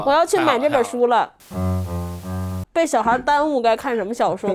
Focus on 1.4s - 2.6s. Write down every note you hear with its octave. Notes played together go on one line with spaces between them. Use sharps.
F#2
F2
F#2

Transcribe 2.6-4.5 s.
被小孩耽误该看什么小说？